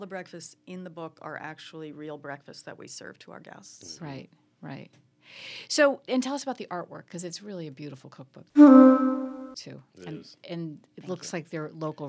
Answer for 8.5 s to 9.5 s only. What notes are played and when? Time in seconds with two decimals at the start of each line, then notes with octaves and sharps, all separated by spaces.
8.56 D4
8.67 C4